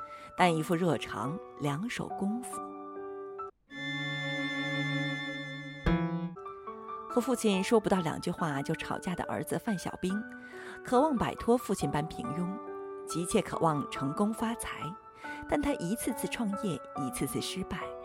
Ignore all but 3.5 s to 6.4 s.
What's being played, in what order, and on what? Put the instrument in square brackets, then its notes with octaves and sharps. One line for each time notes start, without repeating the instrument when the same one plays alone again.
[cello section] D3 C#4 [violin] A6 C7
[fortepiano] E3 [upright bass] F3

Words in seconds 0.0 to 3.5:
但一副热肠，两手功夫。